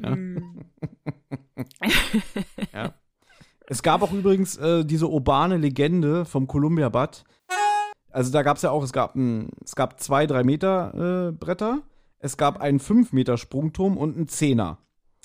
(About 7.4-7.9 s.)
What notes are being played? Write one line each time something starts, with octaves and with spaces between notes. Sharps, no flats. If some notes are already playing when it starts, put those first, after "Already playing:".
F#4
G#4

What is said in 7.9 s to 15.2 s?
Also da gab es ja auch, es gab, ein, es gab zwei 3 Meter äh, Bretter, es gab einen 5 Meter Sprungturm und einen Zehner.